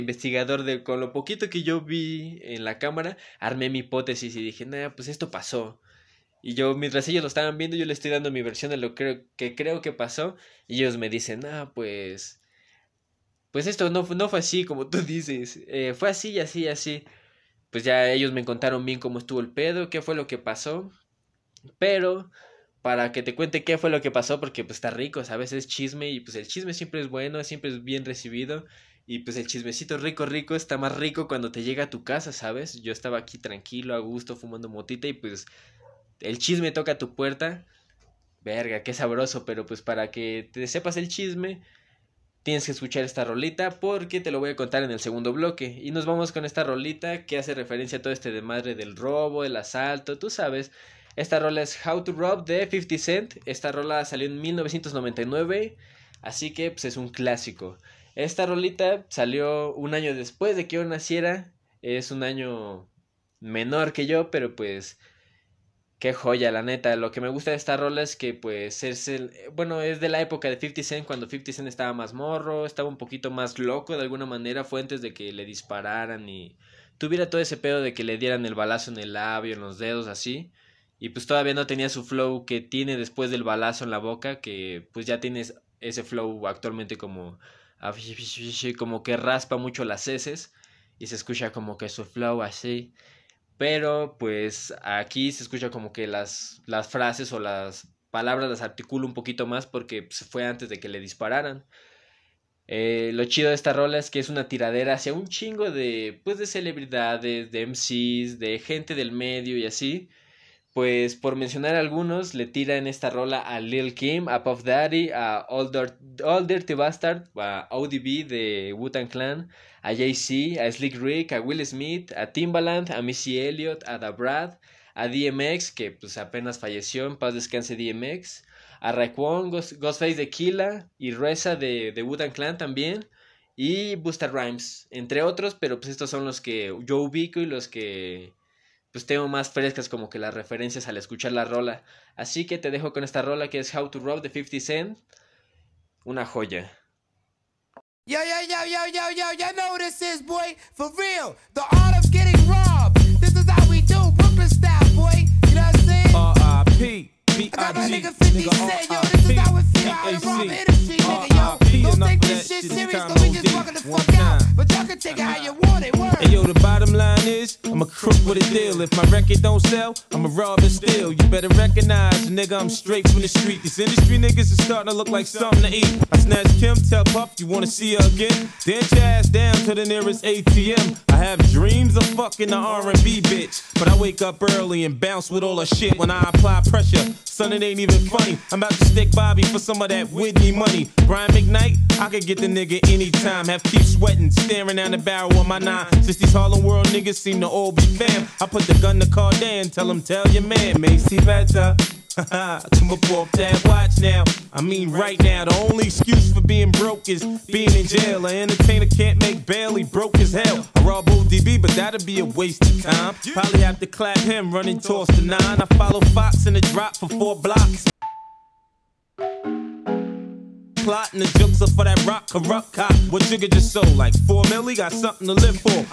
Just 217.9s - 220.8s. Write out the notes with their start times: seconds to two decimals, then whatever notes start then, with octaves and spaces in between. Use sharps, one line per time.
218.02 A5
219.18 G4 E5 F#5
219.44 A#3 D#4 G#4
219.86 F#3 A3 C4 G#4 B4 G#5